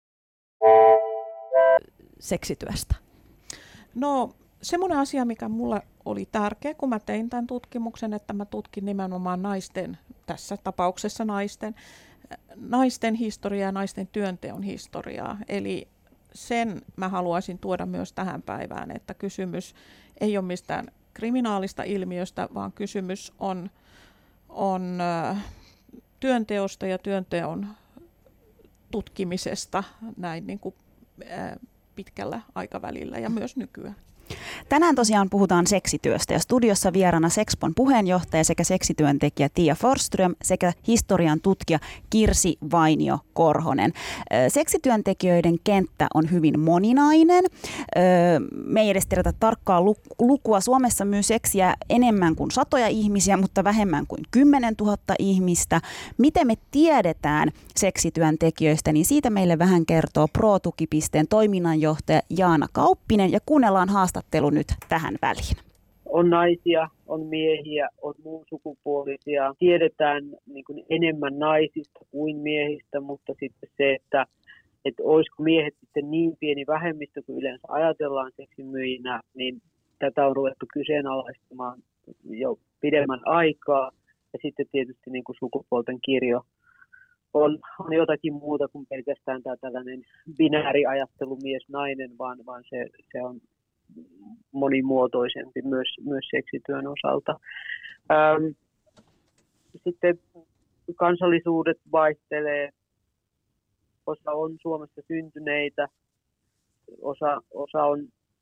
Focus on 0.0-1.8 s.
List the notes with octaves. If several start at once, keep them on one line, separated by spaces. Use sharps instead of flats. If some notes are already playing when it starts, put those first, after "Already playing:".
A4 E5 G5 B5
C5 E5 B5